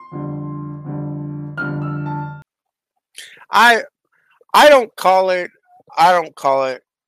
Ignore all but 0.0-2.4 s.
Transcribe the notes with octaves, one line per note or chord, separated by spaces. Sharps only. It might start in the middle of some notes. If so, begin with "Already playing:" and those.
Already playing: C6
F2 D3 G3
F2 D3 G3
F2 D3 G3 F6
E6
A5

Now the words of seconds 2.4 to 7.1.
I I don't call it I don't call it